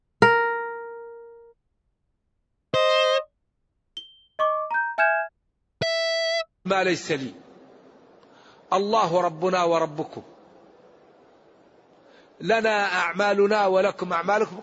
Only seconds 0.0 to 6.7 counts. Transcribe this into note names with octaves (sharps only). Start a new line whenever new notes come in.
A#4
C5 D#5
G7
D#5 C#6 D6
A#5 G6
E5 G#5 F6 G6 G#6 E7
E5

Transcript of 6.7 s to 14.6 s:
ما ليس لي. الله ربنا وربكم. لنا أعمالنا ولكم أعمالكم.